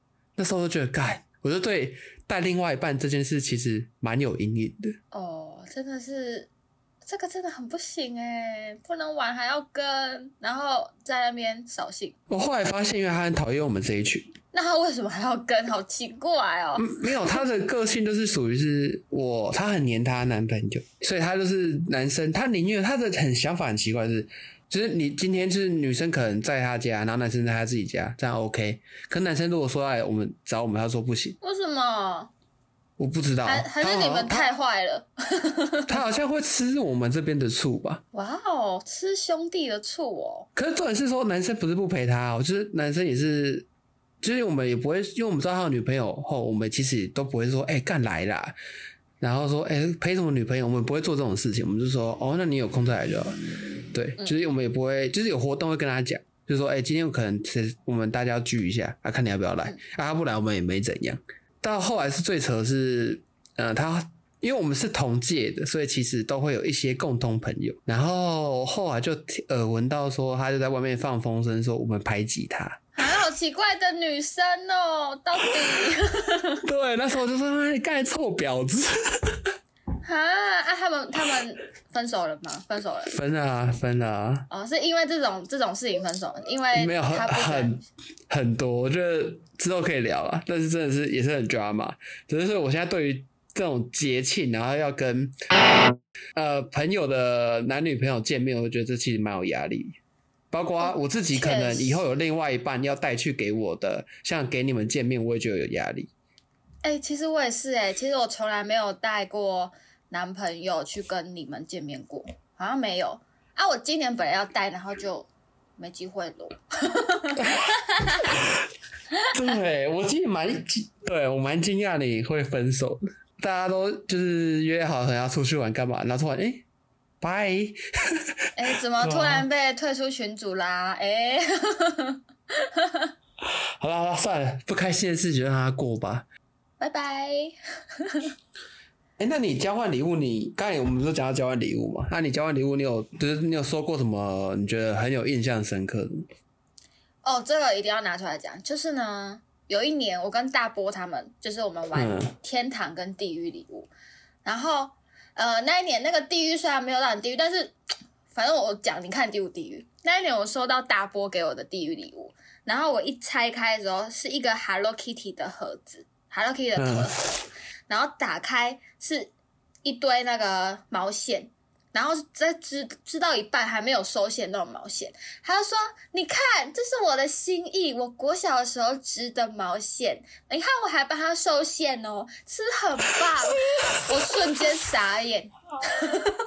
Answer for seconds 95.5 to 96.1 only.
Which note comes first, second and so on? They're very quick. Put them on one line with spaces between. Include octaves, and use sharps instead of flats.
F#3 G3 A3 B2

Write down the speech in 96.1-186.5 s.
呃朋友的男女朋友见面，我觉得这其实蛮有压力。包括我自己可能以后有另外一半要带去给我的，像给你们见面，我也觉得有压力。哎、其实我也是哎、其实我从来没有带过男朋友去跟你们见面过，好像没有啊。我今年本来要带，然后就没机会了。对我其实蛮惊，对我蛮惊讶你会分手的。大家都就是约好可能要出去玩干嘛，然后突然哎，拜、哎、怎么突然被退出群组啦？哎、好了好了，算了，不开心的事就让它过吧。拜拜。哎、那你交换礼物你，刚才我们不是讲到交换礼物嘛？那你交换礼物，你有就是你有收过什么你觉得很有印象深刻的吗？哦，这个一定要拿出来讲，就是呢，有一年我跟大波他们，就是我们玩嗯。天堂跟地狱礼物，然后呃那一年那个地狱虽然没有到很地狱，但是反正我讲你看地狱地狱，那一年我收到大波给我的地狱礼物，然后我一拆开的时候是一个 Hello Kitty 的盒子，Hello Kitty 的盒子，然后打开是一堆那个毛线。然后在织织到一半还没有收线那种毛线，他就说：“你看，这是我的心意，我国小的时候织的毛线，你看我还帮他收线哦，是不是很棒。”我瞬间傻眼。